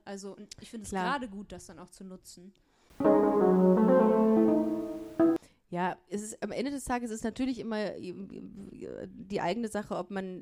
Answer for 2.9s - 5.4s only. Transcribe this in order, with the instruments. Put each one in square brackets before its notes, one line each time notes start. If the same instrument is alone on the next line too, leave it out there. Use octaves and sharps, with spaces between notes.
[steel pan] C#4
[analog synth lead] G#3 [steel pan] D#4
[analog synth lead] G#3
F#3
A3
C4
A3
[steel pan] E4
D#4
E4